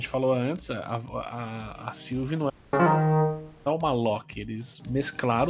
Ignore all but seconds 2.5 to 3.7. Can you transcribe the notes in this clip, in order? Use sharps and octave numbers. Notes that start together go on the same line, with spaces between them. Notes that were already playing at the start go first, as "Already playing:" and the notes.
C#3
F3
D#3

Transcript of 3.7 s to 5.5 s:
é uma Loki. Eles mesclaram